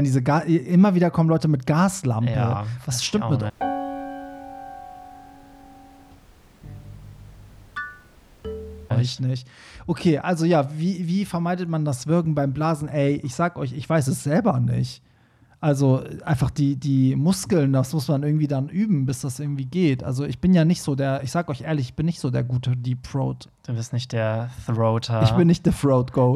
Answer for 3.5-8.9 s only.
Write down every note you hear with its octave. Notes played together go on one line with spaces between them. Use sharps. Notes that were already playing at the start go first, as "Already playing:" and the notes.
C#4 C#5 F#5 G5
G1 G#2 D3
D6 F#6 A6
D#2 G3 A4